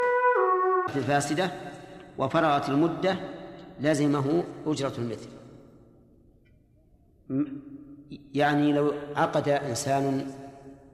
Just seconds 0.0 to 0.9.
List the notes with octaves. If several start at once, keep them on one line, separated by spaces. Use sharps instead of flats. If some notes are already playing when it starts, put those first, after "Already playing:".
Already playing: B4
F#4